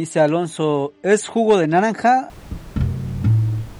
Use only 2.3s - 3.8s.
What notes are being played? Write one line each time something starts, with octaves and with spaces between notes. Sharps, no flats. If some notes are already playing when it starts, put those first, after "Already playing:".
E3
F1 F#2
A2 D#4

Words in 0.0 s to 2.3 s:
dice Alonso, ¿es jugo de naranja